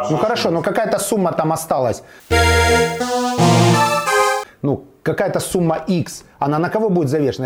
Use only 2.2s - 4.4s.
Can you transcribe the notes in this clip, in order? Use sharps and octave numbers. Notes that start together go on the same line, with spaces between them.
E2 A#4 F5 G#6 C7
B3
A#2 E3 F3 A#3 F4
D5 A5 E6
G#4 C5 G5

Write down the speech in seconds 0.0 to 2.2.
Ну хорошо, но какая-то сумма там осталась,